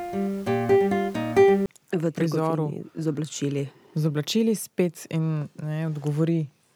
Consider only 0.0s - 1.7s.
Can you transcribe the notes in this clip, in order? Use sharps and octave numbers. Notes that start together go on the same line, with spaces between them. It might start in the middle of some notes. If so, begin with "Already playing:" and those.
Already playing: F4
G3
A#2 G4
G4
G3
F4
A#2 D#4
G4
G3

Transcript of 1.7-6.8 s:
V prizoru. z oblačili. z oblačili spet in ne, odgovori,